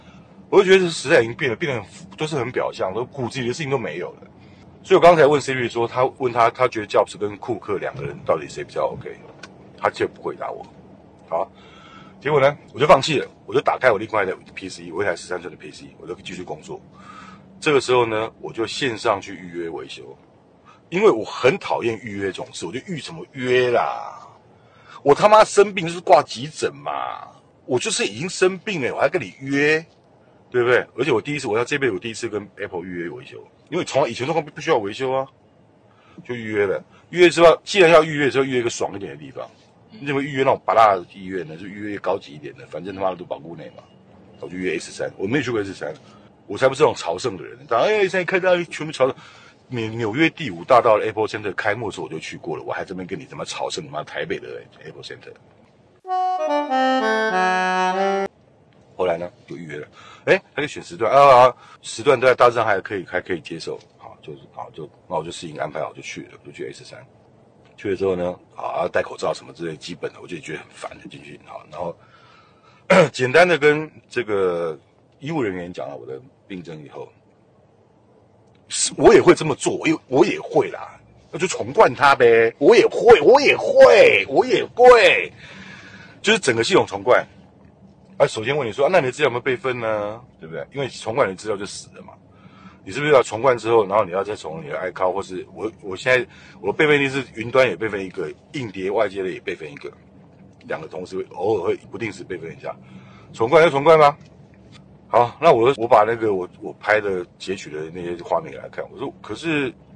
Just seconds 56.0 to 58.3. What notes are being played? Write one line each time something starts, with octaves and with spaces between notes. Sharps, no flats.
F#4
D#4
D4
C4
A3
F#3
G3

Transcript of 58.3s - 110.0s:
后来呢，就预约了。哎，他就选时段啊，时段都在大致上还可以，还可以接受。好就是好，就那我就事情安排好就去了，就去 S 三。去了之后呢，啊，戴口罩什么之类基本的，我就觉得很烦的进去。好，然后简单的跟这个医务人员讲了我的病症以后，是我也会这么做，我也我也会啦，那就重灌它呗。我也会，我也会，我也会，就是整个系统重灌。啊，首先问你说，那你的资料有没有备份呢？对不对？因为重灌你的资料就死了嘛。你是不是要重灌之后，然后你要再从你的 iCloud 或是我我现在 我备份力是云端也备份一个，硬碟外接的也备份一个，两个同时偶尔会不定时备份一下。重灌要重灌吗？好，那我我把那个我我拍的截取的那些画面给他看，我说可是